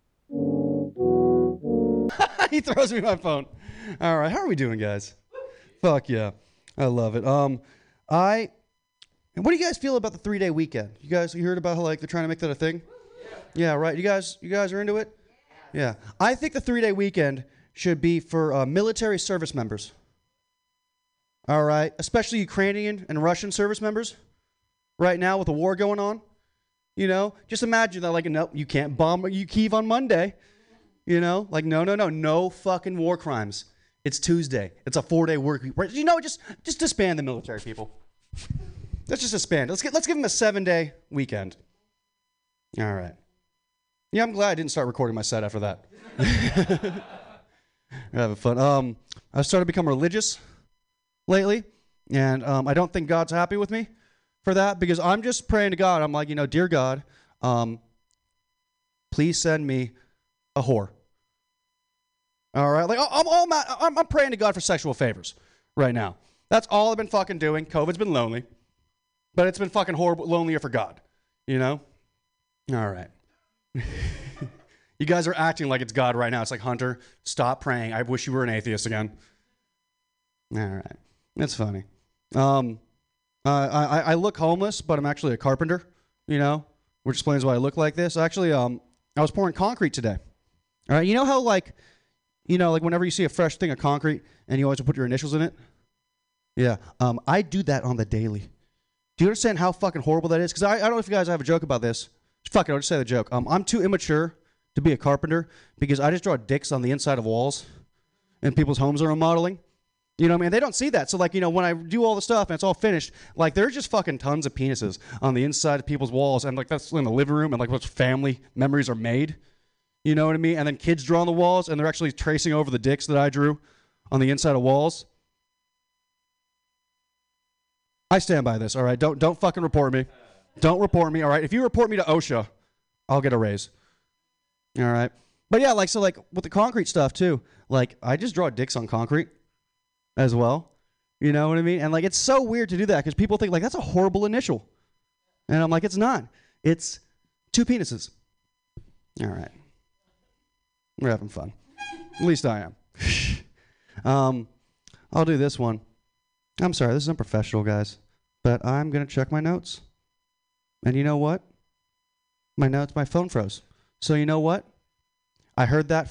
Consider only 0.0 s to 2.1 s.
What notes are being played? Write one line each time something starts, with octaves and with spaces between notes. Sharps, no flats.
G2 D3 A#3 C#4
E2 B2 F#3 B3 F#4
D2 D3 F#3 A#3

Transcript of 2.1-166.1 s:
he throws me my phone. All right. How are we doing, guys? Fuck yeah. I love it. Um, I. And What do you guys feel about the three day weekend? You guys, you heard about how like they're trying to make that a thing? Yeah, right. You guys, you guys are into it. Yeah, I think the three day weekend should be for uh, military service members. All right, especially Ukrainian and Russian service members. Right now, with the war going on, you know, just imagine that. Like, no, you can't bomb you Kiev on Monday. You know, like, no, no, no, no fucking war crimes. It's Tuesday. It's a four day work week. You know, just just disband the military people. Let's just disband. Let's get let's give them a seven day weekend. All right. Yeah, I'm glad I didn't start recording my set after that. We're having fun. Um, I started to become religious lately, and um, I don't think God's happy with me for that because I'm just praying to God. I'm like, you know, dear God, um, please send me a whore. All right, like I'm, all ma- I'm, I'm praying to God for sexual favors right now. That's all I've been fucking doing. COVID's been lonely, but it's been fucking horrible, lonelier for God. You know? All right. you guys are acting like it's God right now. It's like Hunter, stop praying. I wish you were an atheist again. All right, that's funny. Um, I I look homeless, but I'm actually a carpenter. You know, which explains why I look like this. Actually, um, I was pouring concrete today. All right, you know how like, you know, like whenever you see a fresh thing of concrete and you always put your initials in it. Yeah, um, I do that on the daily. Do you understand how fucking horrible that is? Because I, I don't know if you guys have a joke about this. Fuck it, I'll just say the joke. Um, I'm too immature to be a carpenter because I just draw dicks on the inside of walls and people's homes are remodeling. You know what I mean? They don't see that. So, like, you know, when I do all the stuff and it's all finished, like, there's just fucking tons of penises on the inside of people's walls. And, like, that's in the living room and, like, what family memories are made. You know what I mean? And then kids draw on the walls and they're actually tracing over the dicks that I drew on the inside of walls. I stand by this, all right? Don't, don't fucking report me. Don't report me, all right? If you report me to OSHA, I'll get a raise. All right. But yeah, like so like with the concrete stuff too. Like I just draw dicks on concrete as well. You know what I mean? And like it's so weird to do that cuz people think like that's a horrible initial. And I'm like it's not. It's two penises. All right. We're having fun. At least I am. um I'll do this one. I'm sorry, this is unprofessional, guys. But I'm to check my notes. And you know what? My notes, my phone froze. So you know what? I heard that.